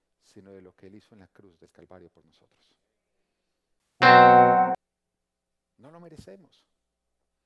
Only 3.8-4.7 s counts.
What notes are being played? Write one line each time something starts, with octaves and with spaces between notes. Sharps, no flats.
B2 F#3 C4 F#5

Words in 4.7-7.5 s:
No lo merecemos.